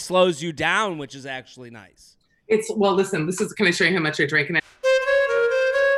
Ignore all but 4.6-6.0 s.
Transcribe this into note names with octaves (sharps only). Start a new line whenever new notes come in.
C5
C5
C#5
A#4
C5
C#5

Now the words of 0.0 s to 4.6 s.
slows you down, which is actually nice. it's, well, listen, this is, can I show you how much I drank in a